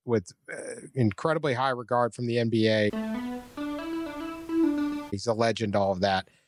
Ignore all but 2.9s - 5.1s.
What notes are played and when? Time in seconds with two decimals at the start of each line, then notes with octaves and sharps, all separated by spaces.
2.93 A3
3.14 B3
3.57 D4
3.78 E4
3.93 E4
4.06 D4
4.20 E4
4.49 E4
4.63 D4
4.78 D4
4.92 D4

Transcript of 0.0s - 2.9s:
with uh, incredibly high regard from the NBA.